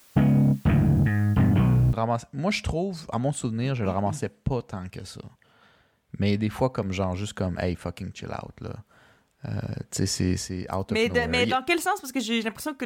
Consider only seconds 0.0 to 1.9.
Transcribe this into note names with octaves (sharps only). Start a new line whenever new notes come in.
C#3 G#3 A3 B3
F#1 D2 G#2 E3
G#2
E1 G2 B2
B1 B2 D#3 F#3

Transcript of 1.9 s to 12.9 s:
ramassais. Moi, je trouve, à mon souvenir, je le ramassais pas tant que ça. Mais des fois, comme genre, juste comme, hey, fucking chill out, là. Euh, tu sais, c'est- c'est out of Mais, de- nowhere. mais dans quel sens? Parce que j'ai l'impression que